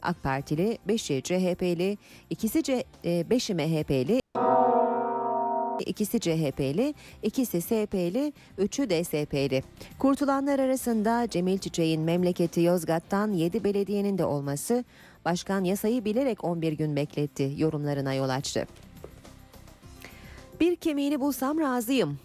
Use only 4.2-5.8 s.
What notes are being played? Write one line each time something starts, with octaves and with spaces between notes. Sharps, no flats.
C3 A#3 B3 E5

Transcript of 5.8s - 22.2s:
ikisi CHP'li, ikisi SP'li, 3'ü DSP'li. Kurtulanlar arasında Cemil Çiçek'in memleketi Yozgat'tan 7 belediyenin de olması başkan yasayı bilerek 11 gün bekletti yorumlarına yol açtı. Bir kemiğini bulsam razıyım.